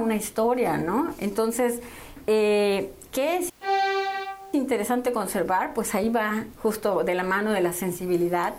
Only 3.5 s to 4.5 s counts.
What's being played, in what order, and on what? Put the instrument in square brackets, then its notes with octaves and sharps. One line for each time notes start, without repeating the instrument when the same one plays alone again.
[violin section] G4